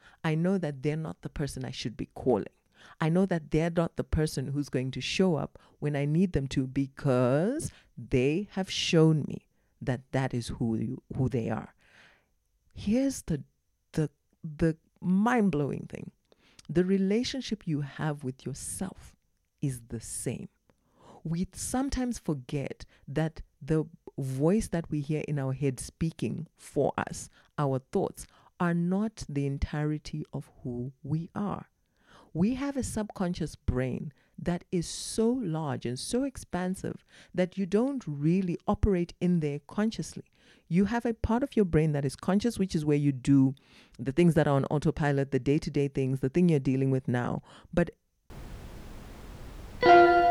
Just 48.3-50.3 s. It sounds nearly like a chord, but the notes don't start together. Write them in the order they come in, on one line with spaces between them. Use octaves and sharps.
B4 F4 F5